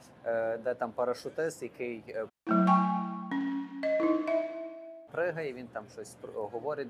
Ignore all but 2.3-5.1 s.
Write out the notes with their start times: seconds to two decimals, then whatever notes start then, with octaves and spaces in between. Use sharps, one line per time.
2.47 F#3 A3 E4
2.67 G5 G#5 C#6
3.32 C#4
3.83 D#5
4.00 D#4 E4
4.28 E5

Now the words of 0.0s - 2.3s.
е, де там парашутист, який е,